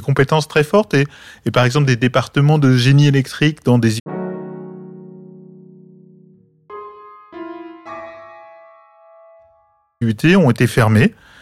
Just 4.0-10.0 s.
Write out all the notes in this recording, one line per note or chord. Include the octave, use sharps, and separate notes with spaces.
D#3 F#3 A3 C#4 F#4 A#4
G#4 C6
E4 F4
E5 G#5 C#6 D6 A#6